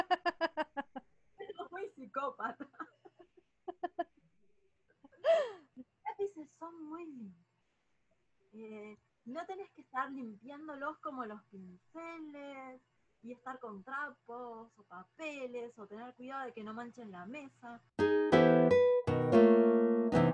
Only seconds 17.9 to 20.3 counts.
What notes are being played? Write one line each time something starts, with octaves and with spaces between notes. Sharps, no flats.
D#4 G#4
E3 B3 E4 G4 A4 C5
B4
B2 D#3
A3 A#3 F4 C#5
C3 E3 B3 D#4